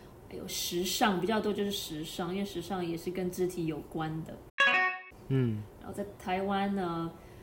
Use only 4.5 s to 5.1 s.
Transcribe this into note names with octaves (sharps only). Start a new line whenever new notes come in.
C#5
B3
F#4